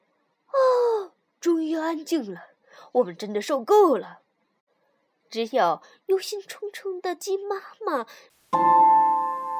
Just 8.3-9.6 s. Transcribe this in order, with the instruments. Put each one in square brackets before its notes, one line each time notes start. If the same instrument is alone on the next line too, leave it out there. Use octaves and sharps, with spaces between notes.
[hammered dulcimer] C5 A5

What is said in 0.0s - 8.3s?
：“哦，终于安静了，我们真的受够了。”只有忧心忡忡的鸡妈妈